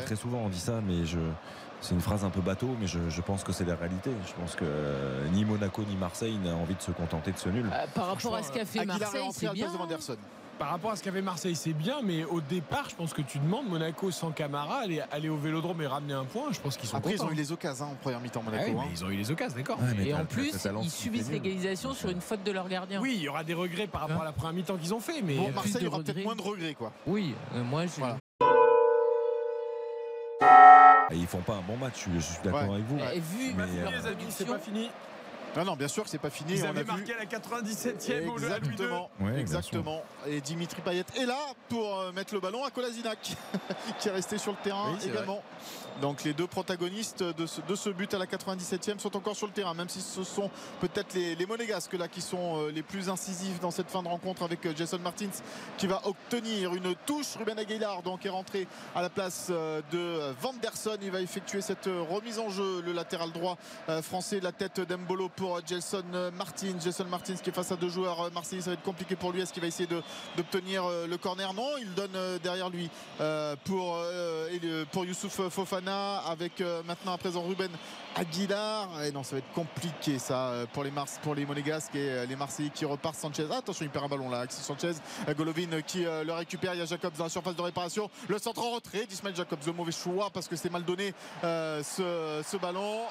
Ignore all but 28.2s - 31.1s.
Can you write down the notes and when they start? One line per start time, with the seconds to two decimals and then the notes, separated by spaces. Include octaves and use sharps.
28.41 A#4 B4 D5 A5
30.41 C#4 G#4 A4 D#5 F#5 G5 B5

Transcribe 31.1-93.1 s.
Et ils font pas un bon match, je, suis d'accord Ouais. avec vous. Et vu Mais, leur les amis, c'est pas fini. Non, non, bien sûr que c'est pas fini. Ils on avaient a vu. marqué à la 97e au à lui deux. Exactement. Ouais, Exactement. Et Dimitri Payet est là pour euh, mettre le ballon à Kolasinac, qui est resté sur le terrain Oui, également. Donc les deux protagonistes de ce, de ce but à la 97e sont encore sur le terrain, même si ce sont peut-être les, les Monégasques là qui sont euh, les plus incisifs dans cette fin de rencontre avec euh, Jason Martins qui va obtenir une touche. Ruben Aguilar donc est rentré à la place de Vanderson. Il va effectuer cette remise en jeu, le latéral droit français, la tête d'Embolo pour euh, Gelson euh, Martins. Gelson Martins qui est face à deux joueurs euh, marseillais, ça va être compliqué pour lui. Est-ce qu'il va essayer d'obtenir euh, le corner? Non, il donne euh, derrière lui euh, pour, euh, pour Youssouf Fofana avec euh, maintenant à présent Ruben Aguilar. Et non, ça va être compliqué ça euh, pour les Mars, pour les Monégasques et euh, les Marseillais qui repartent. Sanchez, ah, attention, il perd un ballon là. Alexis Sanchez, euh, Golovin euh, qui euh, le récupère. Il y a Jacobs dans la surface de réparation. Le centre en retrait d'Ismaël Jacobs. Le mauvais choix parce que c'est mal donné euh, ce, ce ballon.